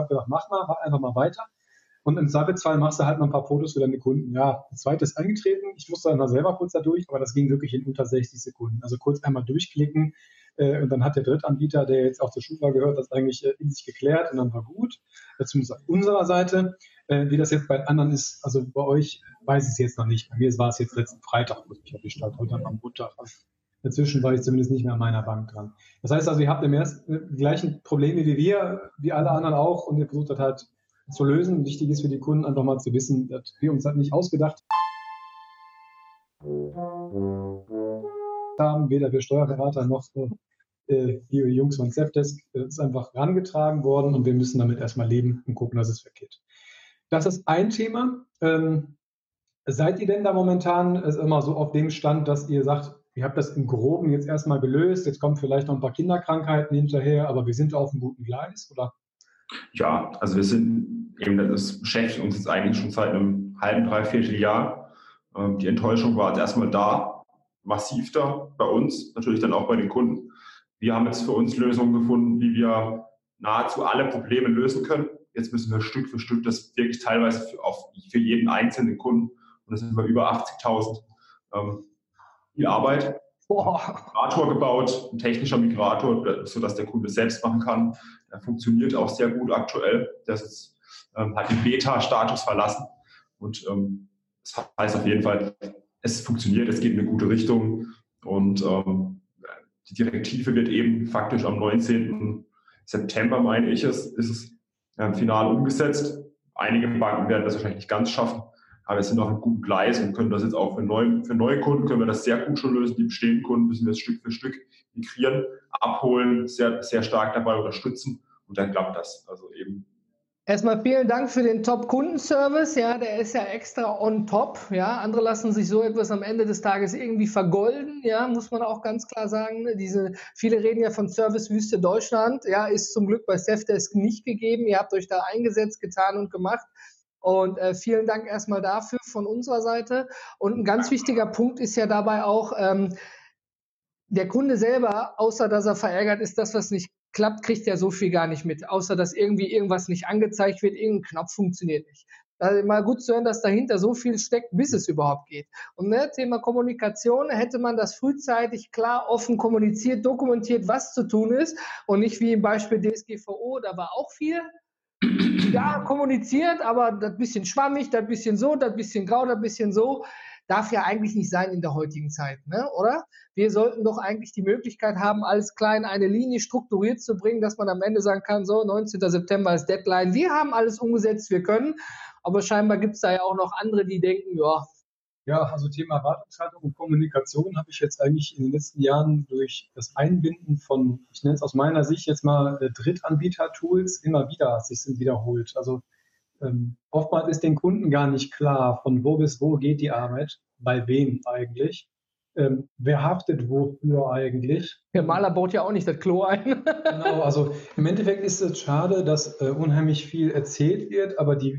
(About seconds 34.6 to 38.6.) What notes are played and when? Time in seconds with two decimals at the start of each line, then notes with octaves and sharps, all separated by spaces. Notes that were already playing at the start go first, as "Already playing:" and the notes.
34.71 A5 C6
36.42 D2
36.73 F3
37.12 G2
37.69 A2
38.02 G#4